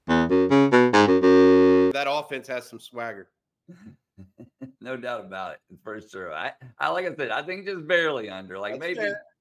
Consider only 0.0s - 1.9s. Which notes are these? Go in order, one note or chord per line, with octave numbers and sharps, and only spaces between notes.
E2
F#2
C#3
B2
G#2
F#2
F#2